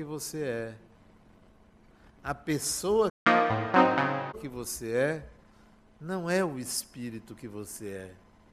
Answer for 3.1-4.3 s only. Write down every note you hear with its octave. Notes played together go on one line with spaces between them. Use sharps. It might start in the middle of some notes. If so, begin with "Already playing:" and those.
F3 A#3 D#4
A2
F#3 C4 D#4
C#3